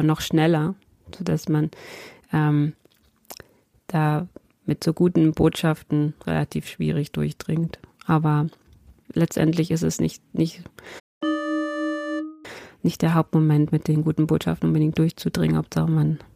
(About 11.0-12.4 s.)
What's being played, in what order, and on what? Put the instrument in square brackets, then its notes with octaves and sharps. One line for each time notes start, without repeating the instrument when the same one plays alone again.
[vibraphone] D#4 [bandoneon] D5